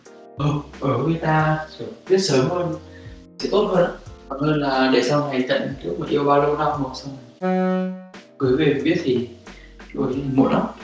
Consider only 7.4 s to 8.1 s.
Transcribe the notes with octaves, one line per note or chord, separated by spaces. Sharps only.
F#3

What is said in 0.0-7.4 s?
ở ở với người ta, kiểu biết sớm hơn, sẽ tốt hơn còn hơn là để sau này tận lúc mà yêu bao lâu năm một xong